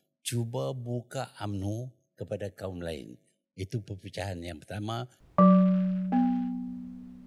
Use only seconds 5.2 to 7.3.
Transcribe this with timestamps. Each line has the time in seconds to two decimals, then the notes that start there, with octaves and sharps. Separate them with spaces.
5.38 F#3
6.12 B3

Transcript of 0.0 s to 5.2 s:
cuba buka UMNO kepada kaum lain. Itu perpecahan yang pertama,